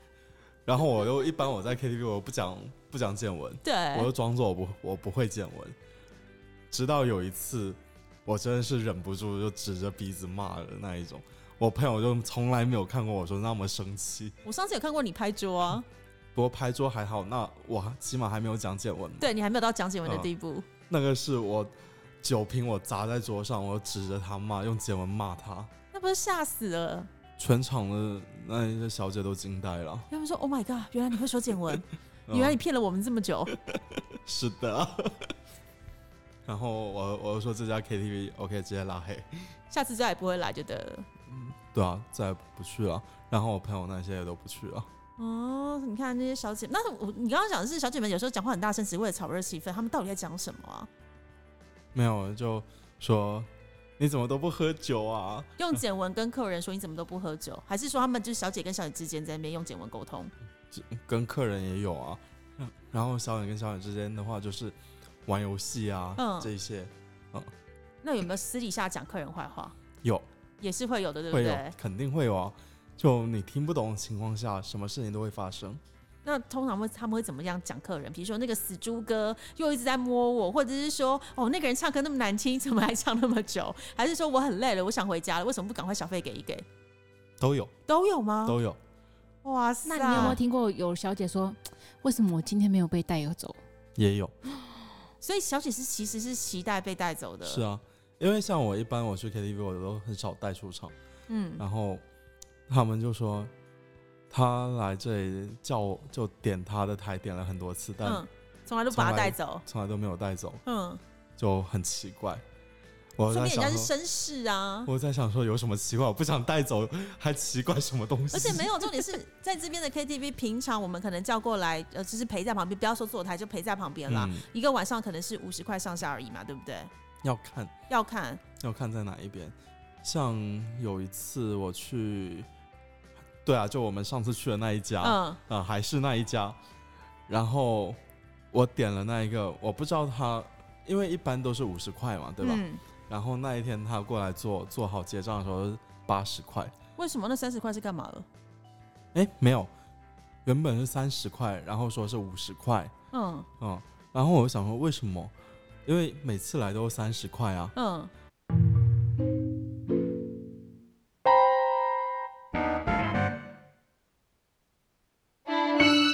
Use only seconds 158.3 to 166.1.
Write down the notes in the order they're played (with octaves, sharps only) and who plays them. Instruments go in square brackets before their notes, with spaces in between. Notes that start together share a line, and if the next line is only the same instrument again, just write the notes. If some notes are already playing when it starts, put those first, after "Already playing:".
[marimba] E2 G2 A#2 D3 E3
A#2
C4 D#4 C5
F3 A#3 C#4 F4 A4 B4
[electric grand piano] C5 G5 A#5 B5
[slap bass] D#2 [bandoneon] B3 D4 D#4
[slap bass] F#1 C#2 F#3 [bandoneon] A4 F5
[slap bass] G#2 [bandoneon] E4 C6
[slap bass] G2 D3 A#3 [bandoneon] C5 D5 F#5
[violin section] D4 E4
[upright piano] D4 C#7 F#7 [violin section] E6 F#6